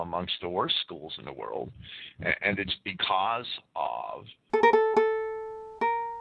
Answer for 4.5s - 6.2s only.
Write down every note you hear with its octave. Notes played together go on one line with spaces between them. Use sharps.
A4
A#4
A4
A4
A#4